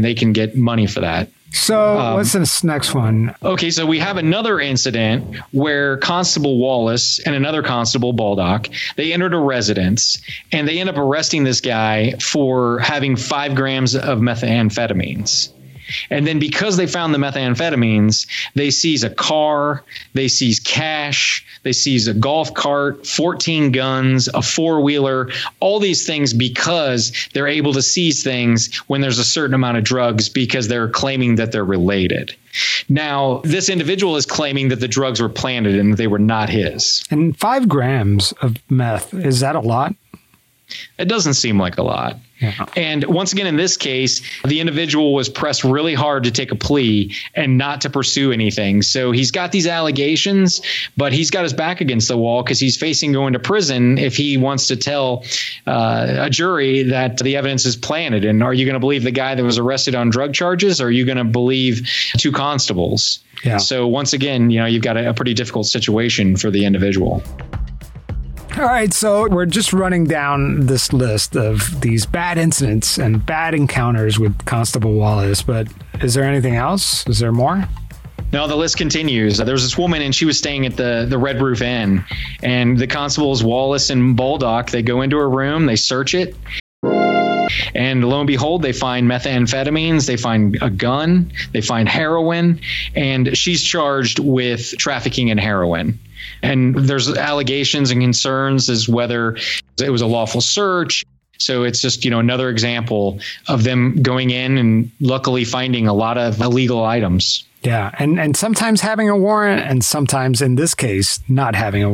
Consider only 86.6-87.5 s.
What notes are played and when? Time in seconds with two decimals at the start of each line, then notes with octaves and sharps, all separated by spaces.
86.83 C3 F3 G#3 D#4 A#4 F5